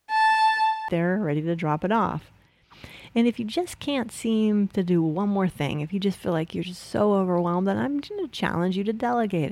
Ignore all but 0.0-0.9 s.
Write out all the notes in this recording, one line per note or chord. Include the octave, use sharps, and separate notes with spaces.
A5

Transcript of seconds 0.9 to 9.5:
there ready to drop it off. And if you just can't seem to do one more thing, if you just feel like you're just so overwhelmed, then I'm going to challenge you to delegate